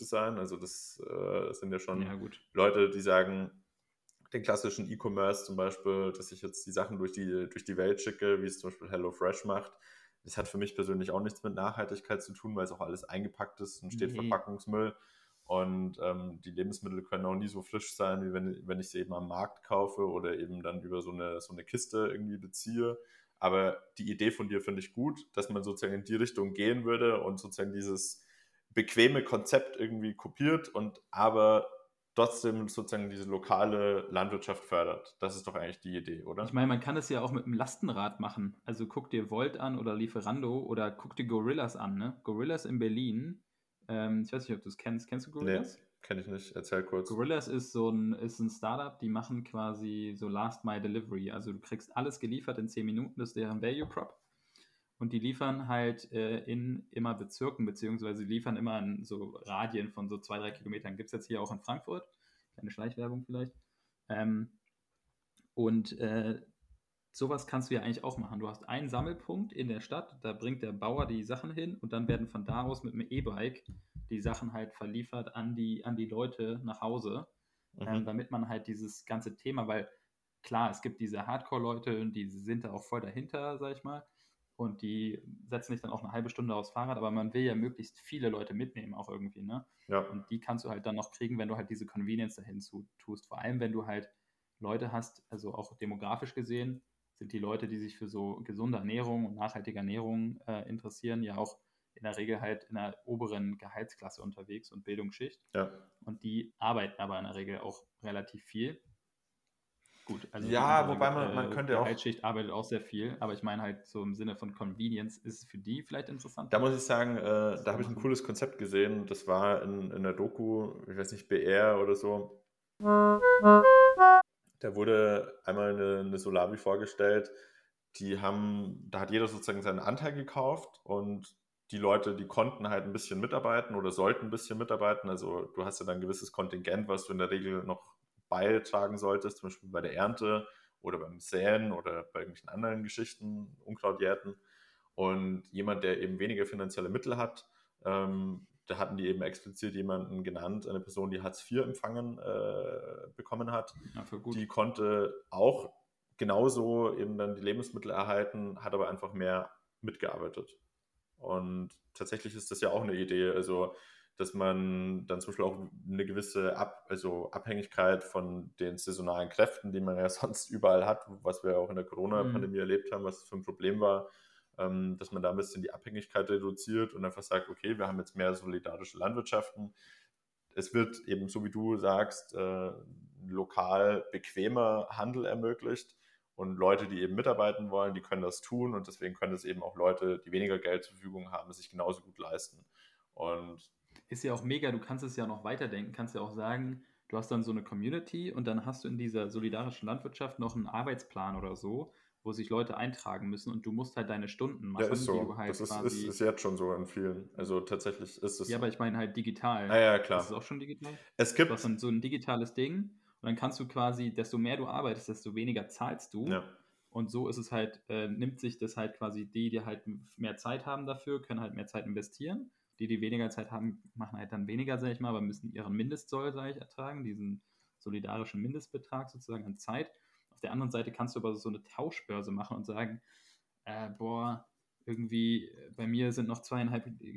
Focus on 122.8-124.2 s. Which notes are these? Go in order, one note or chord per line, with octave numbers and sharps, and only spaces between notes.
G#3
B4
G#3
C5
F#4